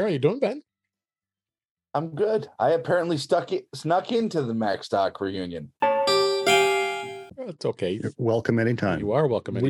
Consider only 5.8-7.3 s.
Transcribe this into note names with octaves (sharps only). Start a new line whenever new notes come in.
C#5 A5
G4
G4 F5 G5 G#5